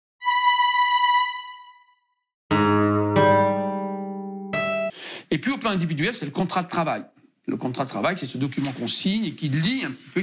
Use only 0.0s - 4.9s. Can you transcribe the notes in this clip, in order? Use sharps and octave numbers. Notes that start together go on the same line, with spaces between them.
B5
G#2
G3
E5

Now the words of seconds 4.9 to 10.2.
Et puis au plan individuel, c'est le contrat de travail. Le contrat de travail, c'est ce document qu'on signe et qui lit un petit peu,